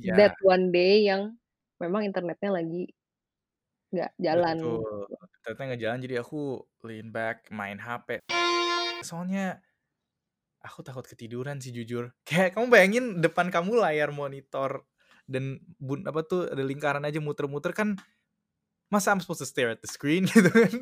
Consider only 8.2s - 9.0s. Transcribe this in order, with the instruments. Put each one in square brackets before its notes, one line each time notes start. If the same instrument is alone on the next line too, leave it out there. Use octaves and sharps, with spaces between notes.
[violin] F4 [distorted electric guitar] A#4